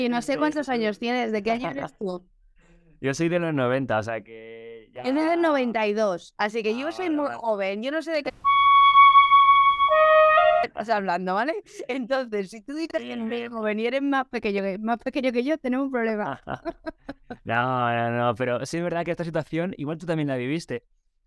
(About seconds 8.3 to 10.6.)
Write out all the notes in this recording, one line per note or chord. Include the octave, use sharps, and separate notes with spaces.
C#6
D#5
F5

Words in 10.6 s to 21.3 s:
estás hablando, ¿vale? Entonces, si tú dices que eres joven y eres más pequeño que, más pequeño que yo, tenemos un problema. no, no, no, pero sí es verdad que esta situación, igual tú también la viviste.